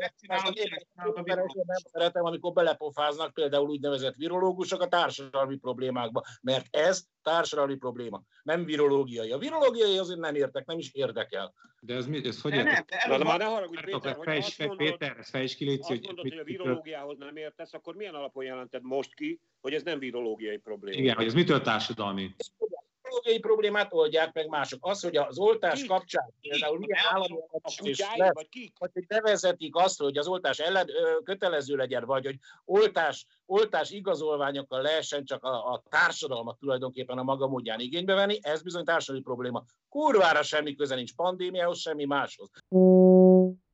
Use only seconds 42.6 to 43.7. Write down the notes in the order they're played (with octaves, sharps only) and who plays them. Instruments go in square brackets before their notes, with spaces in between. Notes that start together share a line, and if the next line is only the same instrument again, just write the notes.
[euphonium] F#3